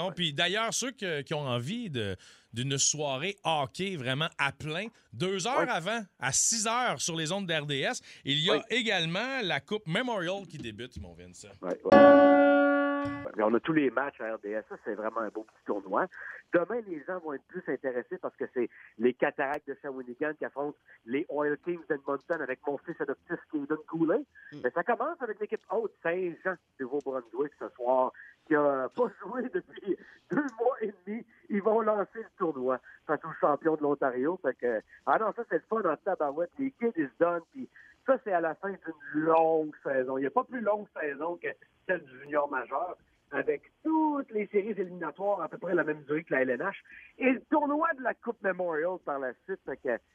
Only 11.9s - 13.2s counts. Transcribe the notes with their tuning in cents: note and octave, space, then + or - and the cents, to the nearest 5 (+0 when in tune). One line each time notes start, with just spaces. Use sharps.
C#4 +40 F#5 -10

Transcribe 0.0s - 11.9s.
certain. Puis d'ailleurs, ceux que- qui ont envie de- d'une soirée hockey vraiment à plein, deux heures Ouais. avant, à 6 heures sur les ondes d'RDS, il y a Ouais. également la Coupe Memorial qui débute, mon Vince. Ouais.